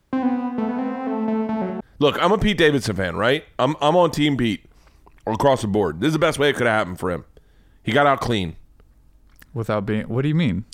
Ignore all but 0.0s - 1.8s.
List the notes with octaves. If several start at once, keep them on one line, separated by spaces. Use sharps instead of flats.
C4
B3
A3
B3
C4
A3
A3
A3
F#3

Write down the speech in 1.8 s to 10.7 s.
Look, I'm a Pete Davidson fan, right? I'm I'm on Team Pete across the board. This is the best way it could have happened for him. He got out clean. Without being, what do you mean?